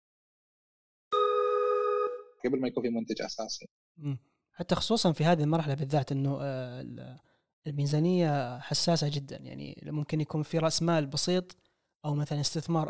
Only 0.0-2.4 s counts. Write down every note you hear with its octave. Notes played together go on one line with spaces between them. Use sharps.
G#4 B4 D#6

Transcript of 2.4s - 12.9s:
قبل ما يكون في منتج أساسي. حتى خصوصا في هذه المرحلة بالذات إنه آه، الميزانية حساسة جدا. يعني ممكن يكون في رأس مال بسيط أو مثلا استثمار